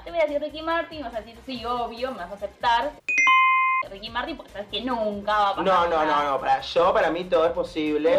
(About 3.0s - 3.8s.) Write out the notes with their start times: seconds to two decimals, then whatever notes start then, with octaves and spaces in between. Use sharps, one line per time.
3.09 D#7
3.18 C7
3.27 C6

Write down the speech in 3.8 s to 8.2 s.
Ricky Martin, porque sabes que nunca va a pasar. No, no, no, no. Para yo, para mí todo es posible.